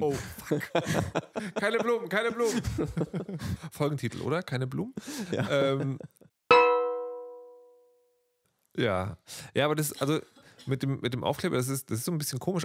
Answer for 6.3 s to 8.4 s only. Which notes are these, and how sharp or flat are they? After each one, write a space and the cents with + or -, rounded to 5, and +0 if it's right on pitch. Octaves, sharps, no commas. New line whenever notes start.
B4 -15 C6 -5 E6 -15